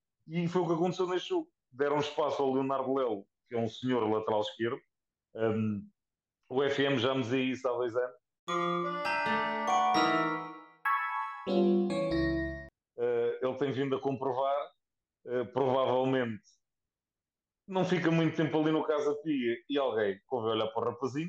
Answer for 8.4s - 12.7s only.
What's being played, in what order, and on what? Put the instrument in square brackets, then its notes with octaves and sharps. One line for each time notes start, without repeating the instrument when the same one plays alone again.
[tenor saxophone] F3 [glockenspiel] D6
[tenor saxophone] D4
[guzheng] E5 [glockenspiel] G#5 A#5 [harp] G6
[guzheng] A3
[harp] B4 F#5 [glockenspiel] C#6 D7
[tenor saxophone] E3 [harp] D#4 [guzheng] A#4 D#5 A#5 [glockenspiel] E6 F6 B6
[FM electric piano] G#5 A5 B5 C#6 E6 G#6
G3 B3 C#4 F4
E3 C#4 C#5
C#2 E4 A#6